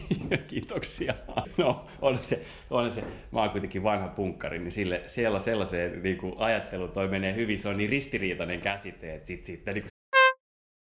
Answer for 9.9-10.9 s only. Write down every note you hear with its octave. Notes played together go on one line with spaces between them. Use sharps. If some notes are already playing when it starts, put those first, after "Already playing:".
C5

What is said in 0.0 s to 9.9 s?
Kiitoksia. No, on se, on se, mä oon kuitenkin vanha punkkari, niin sille, siellä sellaiseen niin kuin ajattelu toi menee hyvin, se on niin ristiriitainen käsite, että sit, sit, niin kuin